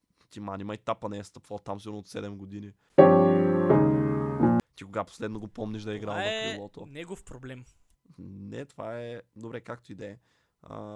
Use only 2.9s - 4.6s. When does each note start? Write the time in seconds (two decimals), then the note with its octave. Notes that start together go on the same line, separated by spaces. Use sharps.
2.98 G2 F3 C4 G4 C#5
3.69 D#2 C#3 G#3 D#4 G#4
4.40 A#2 F3 A#3